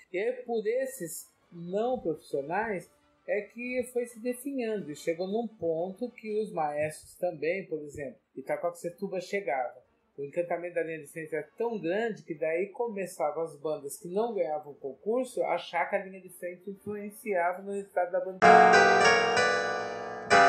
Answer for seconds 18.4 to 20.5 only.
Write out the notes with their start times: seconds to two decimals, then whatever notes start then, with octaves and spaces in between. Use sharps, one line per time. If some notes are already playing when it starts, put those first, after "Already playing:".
18.42 B1 A#2 F#3 A#3
18.73 G4 B4
19.01 D5
19.05 A#4 C#5
19.37 B4 D5
20.31 C#3 G3 B4 D5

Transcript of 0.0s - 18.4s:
E aí por esses não profissionais é que foi se definhando e chegou num ponto que os maestros também, por exemplo, Itacoaxetuba chegava o encantamento da linha de frente era tão grande que daí começavam as bandas que não ganhavam concurso a achar que a linha de frente influenciava no resultado da banda